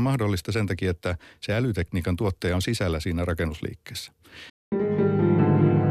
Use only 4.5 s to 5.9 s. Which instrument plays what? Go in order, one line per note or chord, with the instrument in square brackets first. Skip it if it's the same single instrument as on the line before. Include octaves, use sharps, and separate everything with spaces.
[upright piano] G3
[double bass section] G#2 D#3 B3 [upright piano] G#3
[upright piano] G3
F3
D3
F3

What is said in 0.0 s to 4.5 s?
mahdollista sen takia, että se älytekniikan tuottaja on sisällä siinä rakennusliikkeessä.